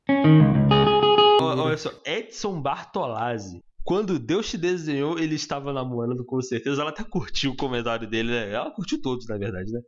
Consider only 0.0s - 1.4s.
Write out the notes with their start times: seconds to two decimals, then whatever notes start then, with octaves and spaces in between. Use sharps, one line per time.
0.09 C#4
0.24 D#3
0.40 C#2
0.55 C#2
0.71 G#4
0.87 G#4
1.03 G#4
1.18 G#4